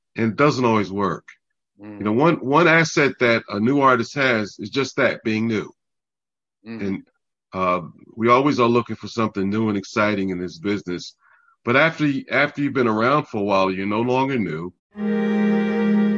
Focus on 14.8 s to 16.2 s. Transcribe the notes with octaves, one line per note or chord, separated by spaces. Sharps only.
F3 G#3 G4 A#4